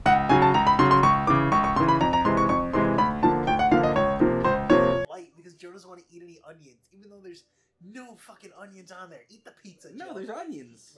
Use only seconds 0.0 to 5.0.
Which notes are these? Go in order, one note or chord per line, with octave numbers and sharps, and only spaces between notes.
C#2 F#5
C#3 F#3 G#5
A5
C#2 A#5
B5
C#3 F#3 C6
C6
C#2 C#6
C#3 E3 D6
C#2 C#6
C#6
C#3 E3 C6
B5
F2 A#5
A#5
C3 E3 G#3 C6
C#6
F2 C#6
C3 E3 G#3 C6
D2 B5
D3 F3 A#3 A5
D2 G5
F#5
D3 F3 A#3 F5
D#5
C#2 C#5
C3 F3 A#3
C#2 C5
C3 F3 A#3 C#5